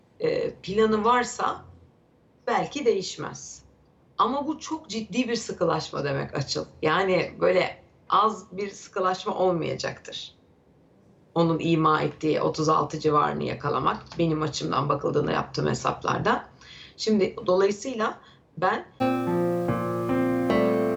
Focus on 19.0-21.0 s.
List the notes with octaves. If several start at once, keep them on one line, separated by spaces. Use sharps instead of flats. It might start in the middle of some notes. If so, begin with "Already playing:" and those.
Already playing: A#2 C4
F3
A#2
C4
G3 A3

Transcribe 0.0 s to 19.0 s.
e, planı varsa belki değişmez. Ama bu çok ciddi bir sıkılaşma demek açıl. Yani böyle az bir sıkılaşma olmayacaktır. Onun ima ettiği 36 civarını yakalamak benim açımdan bakıldığında yaptığım hesaplarda. Şimdi dolayısıyla ben